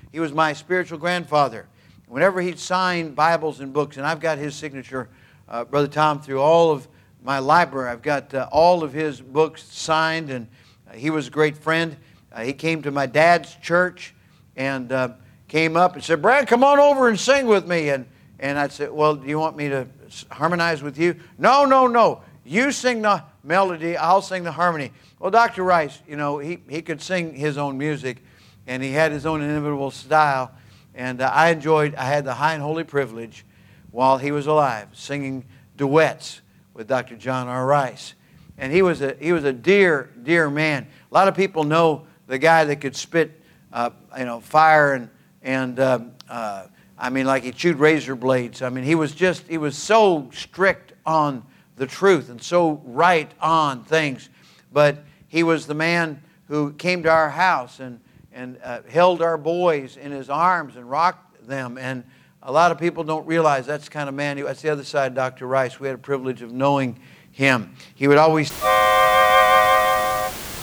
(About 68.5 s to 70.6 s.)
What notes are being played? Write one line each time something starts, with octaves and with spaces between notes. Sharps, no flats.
C5 D#5 F#5 D6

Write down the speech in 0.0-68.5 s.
he was my spiritual grandfather. Whenever he'd sign Bibles and books, and I've got his signature, uh, Brother Tom, through all of my library, I've got uh, all of his books signed, and uh, he was a great friend. Uh, he came to my dad's church and uh, came up and said, Brad, come on over and sing with me. And, and I said, Well, do you want me to harmonize with you? No, no, no. You sing the melody, I'll sing the harmony. Well, Dr. Rice, you know, he, he could sing his own music and he had his own inimitable style. And uh, I enjoyed, I had the high and holy privilege while he was alive singing duets with Dr. John R. Rice. And he was a, he was a dear, dear man. A lot of people know the guy that could spit, uh, you know, fire and and um, uh, I mean, like he chewed razor blades. I mean, he was just he was so strict on the truth and so right on things. But he was the man who came to our house and and uh, held our boys in his arms and rocked them and A lot of people don't realize that's kind of man. That's the other side, Dr. Rice. We had a privilege of knowing him. He would always